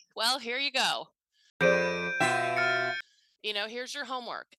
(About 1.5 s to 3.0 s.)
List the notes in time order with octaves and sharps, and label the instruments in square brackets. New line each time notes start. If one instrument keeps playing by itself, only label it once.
[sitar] F2 [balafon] G#4 C5 D5 [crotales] G6 D7 D#7
[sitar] B2 F4 E5 [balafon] G5
[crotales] F6 A6 C#7